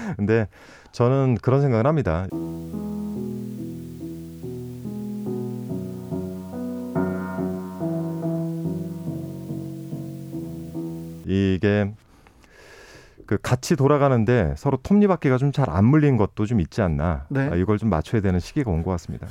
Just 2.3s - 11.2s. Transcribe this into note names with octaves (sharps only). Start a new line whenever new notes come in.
E2
G#3
B2
E2
E2
B2
G#3
B2
F#2
F#2
B3
F#2
F#2
E3
E3
F#2
F#1
F#1
F#1
E2
E2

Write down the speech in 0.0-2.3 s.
근데 저는 그런 생각을 합니다.